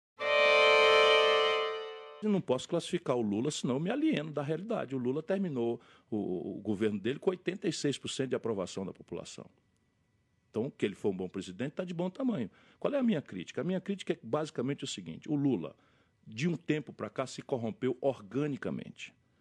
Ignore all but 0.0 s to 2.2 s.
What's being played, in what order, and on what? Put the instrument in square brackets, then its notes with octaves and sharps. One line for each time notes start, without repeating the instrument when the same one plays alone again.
[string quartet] A4 C5 D5 D#5 F#5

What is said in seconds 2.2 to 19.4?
eu não posso classificar o Lula, senão eu me alieno da realidade. O Lula terminou o, o governo dele com 86% de aprovação da população. Então, que ele foi um bom presidente, está de bom tamanho. Qual é a minha crítica? A minha crítica é basicamente o seguinte: o Lula, de um tempo para cá, se corrompeu organicamente.